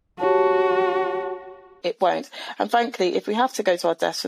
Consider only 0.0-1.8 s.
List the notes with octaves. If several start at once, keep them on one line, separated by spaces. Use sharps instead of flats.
F#4 G4 C#5 A5